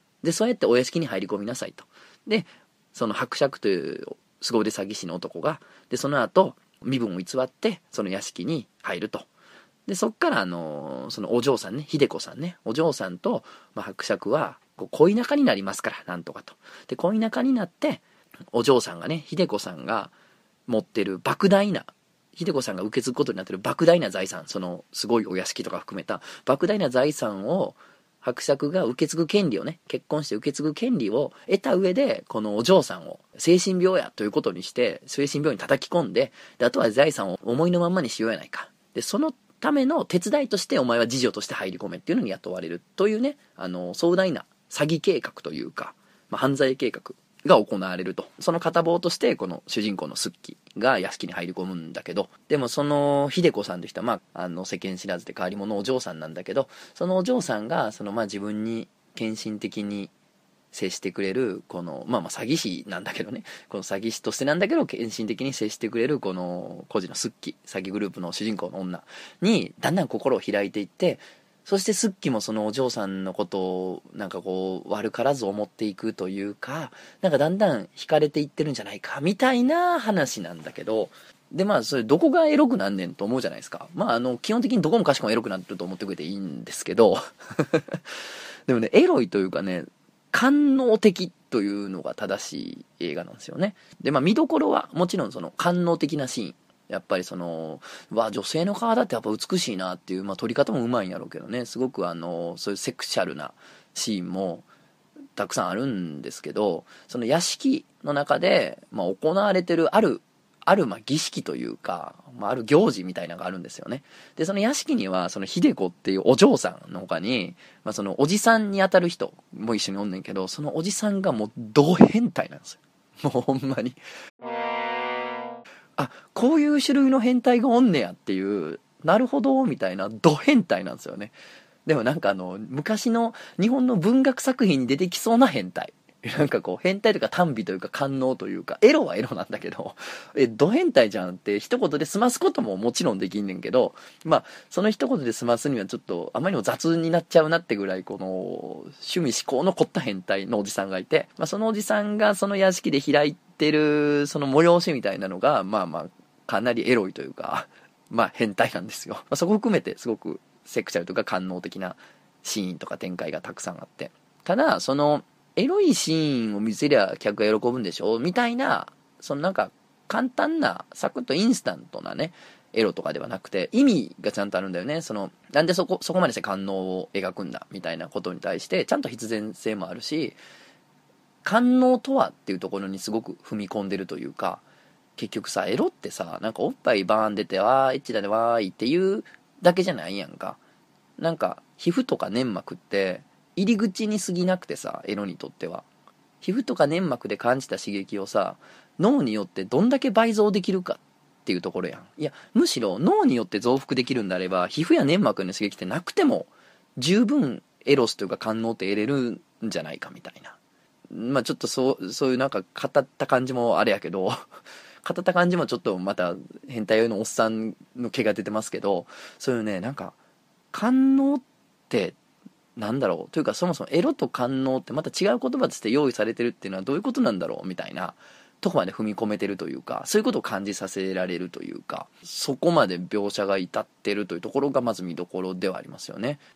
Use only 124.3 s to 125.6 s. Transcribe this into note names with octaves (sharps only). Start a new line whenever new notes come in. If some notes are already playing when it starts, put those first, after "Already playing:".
B2 A#3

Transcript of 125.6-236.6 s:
あ、こういう種類の変態がおんねやっていう、なるほど、みたいな、ド変態なんですよね。でもなんかあの、昔の日本の文学作品に出てきそうな変態。なんかこう、変態というか単美というか官能というか、エロはエロなんだけど、え、ド変態じゃんって一言で済ますことももちろんできんねんけど、まあ、その一言で済ますにはちょっと、あまりにも雑になっちゃうなってぐらい、この、趣味思考の凝った変態のおじさんがいて、まあ、そのおじさんがその屋敷で開いてる、その催しみたいなのが、まあまあ、かなりエロいというか、まあ変態なんですよ。ま、そこ含めてすごくセクシャルとか官能的なシーンとか展開がたくさんあって。ただ、その、エロいシーンを見せりゃ客が喜ぶんでしょみたいな、そのなんか簡単な、サクッとインスタントなね、エロとかではなくて、意味がちゃんとあるんだよね。その、なんでそこ、そこまでして官能を描くんだ、みたいなことに対して、ちゃんと必然性もあるし、官能とはっていうところにすごく踏み込んでるというか、結局さ、エロってさ、なんかおっぱいバーン出て、わー、エッチだね、わーいっていうだけじゃないやんか。なんか、皮膚とか粘膜って、入り口に過ぎなくてさ、エロにとっては。皮膚とか粘膜で感じた刺激をさ、脳によってどんだけ倍増できるかっていうところやん。いや、むしろ脳によって増幅できるんであれば、皮膚や粘膜の刺激ってなくても、十分エロスというか官能って得れるんじゃないかみたいな。まあちょっとそう、そういうなんか語った感じもあれやけど、語った感じもちょっとまた変態のおっさんの毛が出てますけど、そういうね、なんか、官能ってなんだろう。というかそもそもエロと官能ってまた違う言葉として用意されてるっていうのはどういうことなんだろうみたいなとこまで踏み込めてるというかそういうことを感じさせられるというかそこまで描写が至ってるというところがまず見どころではありますよね。